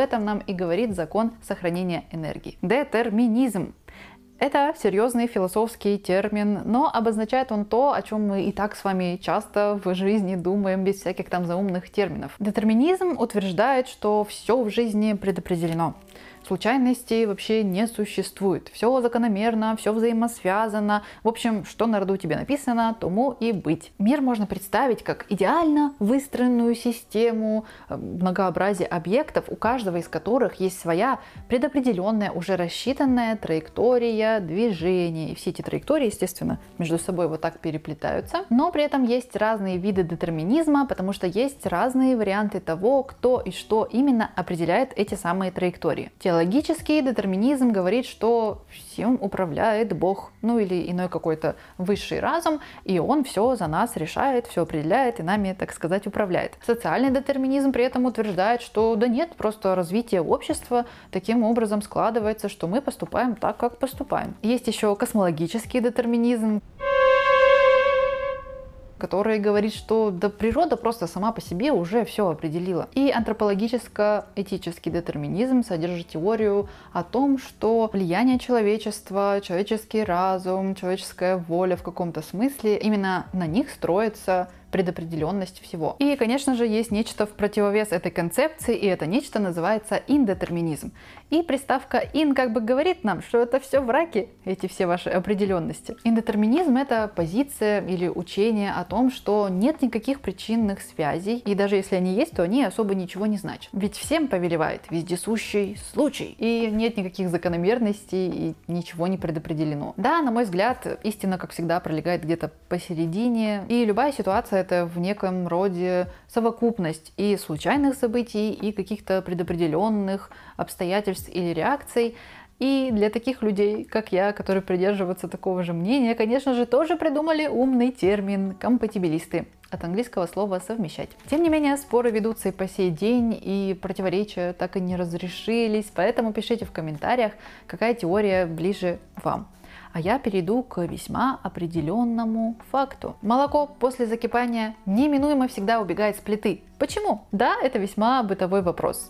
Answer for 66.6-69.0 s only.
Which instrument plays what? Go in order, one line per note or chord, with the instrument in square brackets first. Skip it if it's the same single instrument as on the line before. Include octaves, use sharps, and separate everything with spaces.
[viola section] C5 C#5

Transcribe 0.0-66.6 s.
этом нам и говорит закон сохранения энергии. Детерминизм это серьезный философский термин, но обозначает он то, о чем мы и так с вами часто в жизни думаем без всяких там заумных терминов. Детерминизм утверждает, что все в жизни предопределено. Случайностей вообще не существует. Все закономерно, все взаимосвязано. В общем, что на роду тебе написано, тому и быть. Мир можно представить как идеально выстроенную систему э, многообразия объектов, у каждого из которых есть своя предопределенная, уже рассчитанная траектория движения. И все эти траектории, естественно, между собой вот так переплетаются. Но при этом есть разные виды детерминизма, потому что есть разные варианты того, кто и что именно определяет эти самые траектории. Тело Логический детерминизм говорит, что всем управляет Бог, ну или иной какой-то высший разум, и он все за нас решает, все определяет и нами, так сказать, управляет. Социальный детерминизм при этом утверждает, что да нет, просто развитие общества таким образом складывается, что мы поступаем так, как поступаем. Есть еще космологический детерминизм,